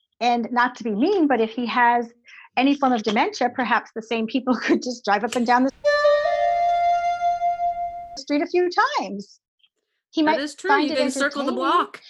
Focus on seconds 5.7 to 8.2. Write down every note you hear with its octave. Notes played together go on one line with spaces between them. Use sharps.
D5
D#5
F5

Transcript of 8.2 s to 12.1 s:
street a few times. He might is true. find You it can circle the block.